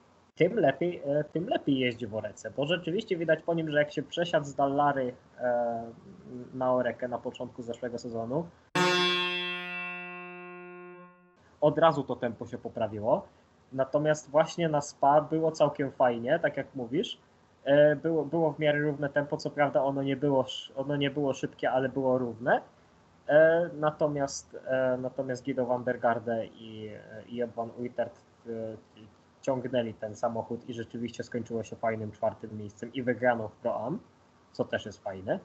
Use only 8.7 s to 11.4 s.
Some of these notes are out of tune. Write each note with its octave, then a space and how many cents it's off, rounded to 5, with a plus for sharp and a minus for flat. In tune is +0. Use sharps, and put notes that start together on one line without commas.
F3 +35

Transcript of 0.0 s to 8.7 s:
tym lepiej, e, tym lepiej jeździ w Orece, bo rzeczywiście widać po nim, że jak się przesiadł z Dallary e, na Orekę na początku zeszłego sezonu,